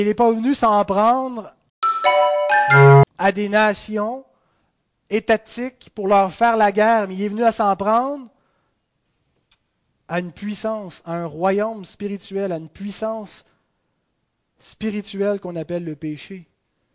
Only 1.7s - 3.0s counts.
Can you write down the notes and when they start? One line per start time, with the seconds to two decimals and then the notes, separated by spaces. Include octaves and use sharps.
1.83 E6
2.04 D5 F#5 B5
2.50 G#5 G6 A6
2.70 C#3 F6 C7